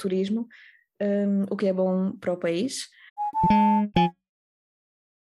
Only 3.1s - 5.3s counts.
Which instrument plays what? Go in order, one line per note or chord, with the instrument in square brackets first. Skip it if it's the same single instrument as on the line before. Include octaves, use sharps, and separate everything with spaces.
[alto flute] G#5
A5
[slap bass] F3
G#3
[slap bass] F3 [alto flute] G#5